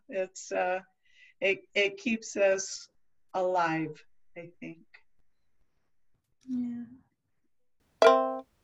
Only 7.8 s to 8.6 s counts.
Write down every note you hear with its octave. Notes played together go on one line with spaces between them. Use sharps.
C4 A#4 E5